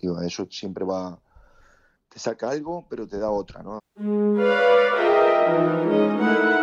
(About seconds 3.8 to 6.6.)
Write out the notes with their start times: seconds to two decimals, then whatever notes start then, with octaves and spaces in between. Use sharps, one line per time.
3.98 G#3
4.38 B4 C#5 D5 F5
4.96 F4 G#4 A#4 D#5 E5 G5
5.40 E3 F3 D#4 A#4
5.85 G#3 C#4 D#4 D#5
6.17 A3 D#4 E4 A#4 F#5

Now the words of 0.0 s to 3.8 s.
Y eso siempre va, te saca algo, pero te da otra, ¿no?